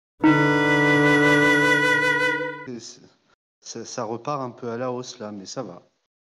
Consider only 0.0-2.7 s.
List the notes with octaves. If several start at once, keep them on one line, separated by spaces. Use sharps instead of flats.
D3 D#4 B4